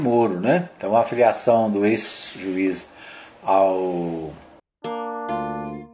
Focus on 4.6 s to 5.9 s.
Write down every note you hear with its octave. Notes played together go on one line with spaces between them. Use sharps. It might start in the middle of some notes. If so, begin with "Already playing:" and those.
A#3 D4
D2 F4